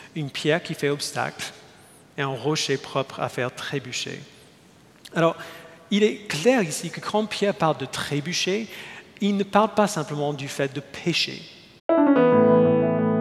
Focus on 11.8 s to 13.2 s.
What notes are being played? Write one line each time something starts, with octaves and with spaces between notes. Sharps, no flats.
E4
D4
C#4
E3 B3
A2
E3
A2
E3
A2